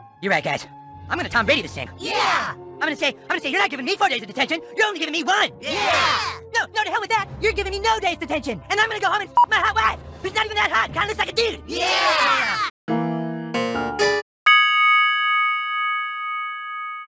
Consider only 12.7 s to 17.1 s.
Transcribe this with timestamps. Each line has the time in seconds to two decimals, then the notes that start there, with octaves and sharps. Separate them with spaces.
12.88 E3 A#3
13.54 A#2 C5
13.74 D2 F6
13.99 G#4 D5 B5
14.46 D#6 G#6 C#7 F#7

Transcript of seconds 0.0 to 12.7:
You're right, guys. I'm gonna Tom Brady this thing. Yeah! I'm gonna say, I'm gonna say, you're not giving me four days of detention. You're only giving me one. Yeah! No, no, to hell with that. You're giving me no days detention, and I'm gonna go home and f my hot wife, who's not even that hot. Kind of looks like a dude. Yeah!